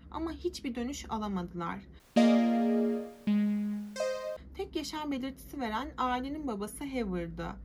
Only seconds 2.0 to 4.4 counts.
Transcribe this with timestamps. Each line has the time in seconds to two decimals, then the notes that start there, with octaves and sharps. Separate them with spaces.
2.16 A#3 F4 G#4 D5 D#5 F5
3.27 G#3
3.96 C5 D#5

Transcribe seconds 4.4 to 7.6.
Tek yaşam belirtisi veren ailenin babası Heather'dı